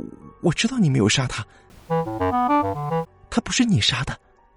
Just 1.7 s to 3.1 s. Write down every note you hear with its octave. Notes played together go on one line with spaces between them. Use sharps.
E3
A2
F#2
B3
D4
G2
D3
E3